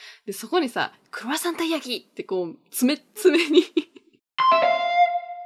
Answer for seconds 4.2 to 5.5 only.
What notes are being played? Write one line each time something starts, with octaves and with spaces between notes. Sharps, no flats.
C6
E5
F5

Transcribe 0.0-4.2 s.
で、そこにさ、クロワッサンたい焼きってこう、つめつめに